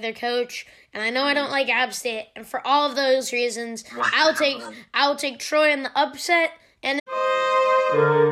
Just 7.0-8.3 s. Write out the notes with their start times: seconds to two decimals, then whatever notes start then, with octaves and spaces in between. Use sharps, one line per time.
7.10 C5 D#5
7.93 D3 A#4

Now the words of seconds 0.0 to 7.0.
their coach. And I know I don't like App State. And for all of those reasons, I'll take I'll take Troy in the upset and